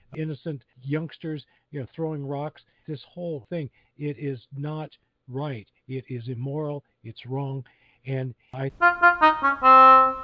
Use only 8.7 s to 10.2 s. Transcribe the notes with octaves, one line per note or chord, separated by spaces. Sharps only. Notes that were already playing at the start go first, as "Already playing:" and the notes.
F4
F4
D#4
C#4
C4